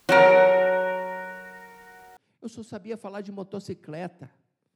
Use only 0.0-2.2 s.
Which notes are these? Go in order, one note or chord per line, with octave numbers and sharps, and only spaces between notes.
F#3 F#4 A4 A#4 A#5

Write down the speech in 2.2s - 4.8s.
eu só sabia falar de motocicleta.